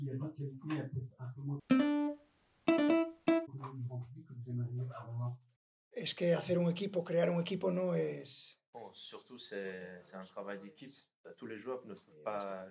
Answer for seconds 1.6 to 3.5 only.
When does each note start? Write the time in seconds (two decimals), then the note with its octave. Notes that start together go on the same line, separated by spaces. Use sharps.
1.71 C4
1.79 D4
2.68 E4
2.78 D4
2.90 E4
3.28 E4